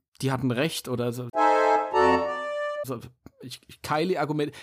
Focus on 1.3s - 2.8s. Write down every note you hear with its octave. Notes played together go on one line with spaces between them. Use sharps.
D#4 A4 C5 E5 G#5
F2 F#4 A4 D5 A5 A#5
D5